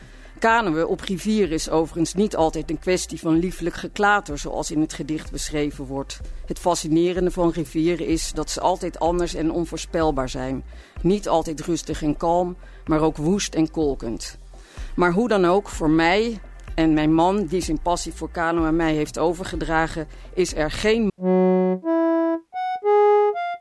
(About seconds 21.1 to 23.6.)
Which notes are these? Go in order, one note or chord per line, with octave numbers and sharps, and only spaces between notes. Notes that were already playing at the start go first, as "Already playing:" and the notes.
F#3
E4
F#5
G#4
F5